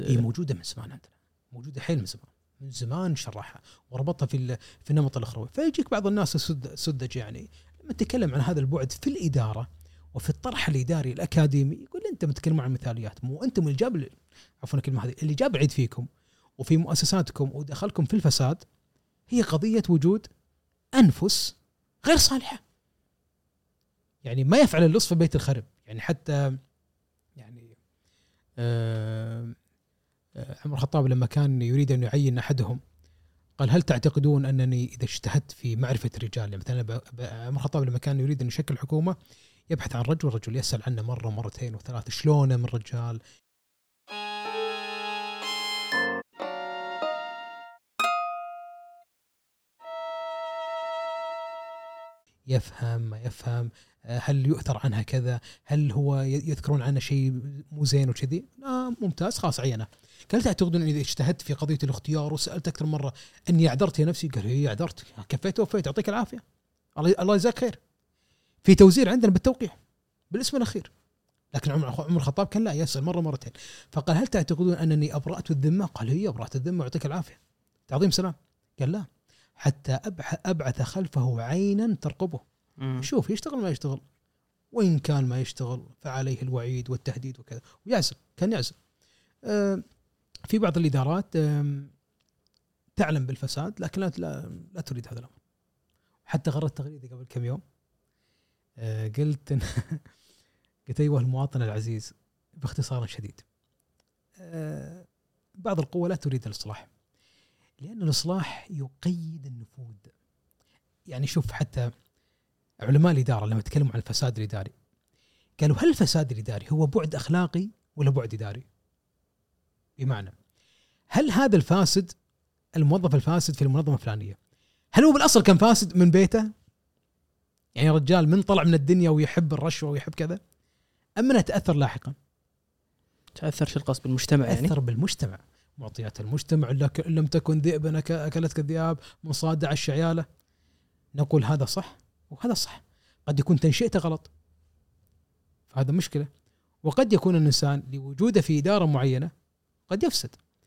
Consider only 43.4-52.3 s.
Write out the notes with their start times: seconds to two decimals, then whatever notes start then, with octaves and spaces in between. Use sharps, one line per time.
44.09 G#3 G#5
44.45 A4 G5
45.43 C6
45.92 F#2 A#3 C5 A6
46.40 F#3 D4 F5 A#5
47.02 D#5
47.99 F5 D#6
49.84 E5 A#5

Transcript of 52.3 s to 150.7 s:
يفهم ما يفهم؟ آه، هل يؤثر عنها كذا؟ هل هو يذكرون عنه شيء مو زين وكذي؟ لا ممتاز خلاص عينه. قال تعتقدون اني إذا اجتهدت في قضية الاختيار وسألت أكثر مرة أني اعذرت يا نفسي؟ قال هي اعذرت كفيت ووفيت يعطيك العافية. الله يجزاك خير. في توزير عندنا بالتوقيع بالاسم الأخير. لكن عمر عمر الخطاب كان لا يسأل مرة مرتين. فقال هل تعتقدون أنني أبرأت الذمة؟ قال هي أبرأت الذمة ويعطيك العافية. تعظيم سلام. قال لا. حتى أبعث خلفه عينا ترقبه. مم. شوف يشتغل ما يشتغل. وإن كان ما يشتغل فعليه الوعيد والتهديد وكذا. ويعزل كان يعزل آه، في بعض الإدارات آم، تعلم بالفساد لكن لا لا, لا تريد هذا الأمر. حتى غردت تغريدة قبل كم يوم. آه، قلت إن- قلت ايها المواطن العزيز باختصار شديد آه، بعض القوى لا تريد الإصلاح لأن الإصلاح يقيد النفوذ يعني شوف حتى علماء الإدارة لما تكلموا عن الفساد الإداري قالوا هل الفساد الإداري هو بعد أخلاقي ولا بعد إداري؟ بمعنى هل هذا الفاسد الموظف الفاسد في المنظمة الفلانية هل هو بالأصل كان فاسد من بيته؟ يعني رجال من طلع من الدنيا ويحب الرشوة ويحب كذا؟ أم إنه تأثر لاحقا؟ تاثر شو القصد بالمجتمع يعني؟ تأثر بالمجتمع. معطيات المجتمع لك لم تكن ذئبا أكلتك الذئاب مصادع الشعيالة. نقول هذا صح وهذا صح. قد يكون تنشئته غلط. فهذا مشكلة. وقد يكون الإنسان لوجوده في إدارة معينة قد يفسد.